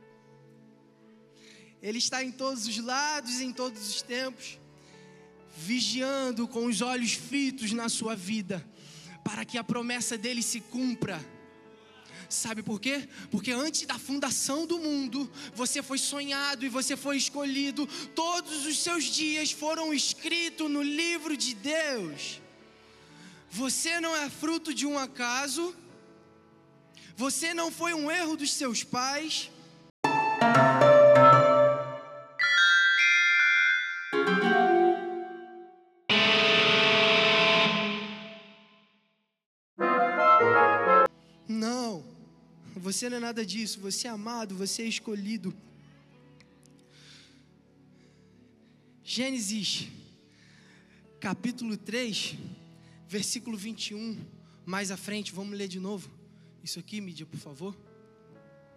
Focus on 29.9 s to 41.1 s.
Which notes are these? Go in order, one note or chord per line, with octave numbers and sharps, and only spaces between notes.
A5
A#3
C3
D5
C3
D5
F6 A6 B6
G6
C7 D7 D#7
F#6
C#4 F4 G#4
F#3 C4 G4
A#3 F#4 G4 F#5
F5
F4
G#3 A3
E3 G3 B3 C4 D#4 F4
F5
D#5 A5 C6 E6
C#2 A2 A#3 A#4
A#3 E4 G#4 C#5 G#5
F#3 A4 C5